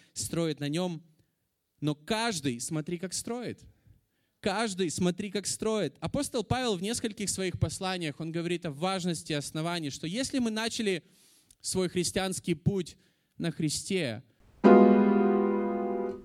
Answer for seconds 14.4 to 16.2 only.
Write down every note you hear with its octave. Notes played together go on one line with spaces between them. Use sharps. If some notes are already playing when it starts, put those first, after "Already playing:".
G3 G#3 B3 F4 F#4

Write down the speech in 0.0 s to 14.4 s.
строит на нем. Но каждый, смотри, как строит». Каждый, смотри, как строит. Апостол Павел в нескольких своих посланиях, он говорит о важности оснований, что если мы начали свой христианский путь на Христе,